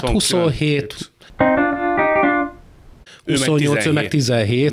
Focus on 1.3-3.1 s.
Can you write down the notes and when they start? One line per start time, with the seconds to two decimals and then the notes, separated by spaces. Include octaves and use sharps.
1.40 C4 D#4
1.57 D4 F4
1.73 D4 F4
1.98 D#4 G4
2.16 G4
2.23 D4 F4